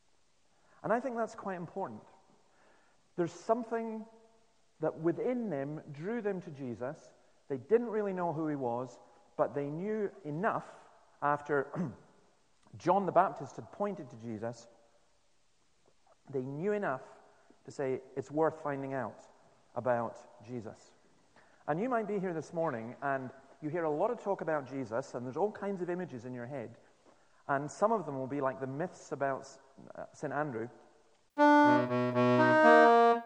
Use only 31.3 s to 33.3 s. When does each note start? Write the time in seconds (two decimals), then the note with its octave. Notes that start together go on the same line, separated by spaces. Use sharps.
31.38 D4
31.64 B2
31.88 B2
32.14 B2
32.38 D#4
32.64 A#3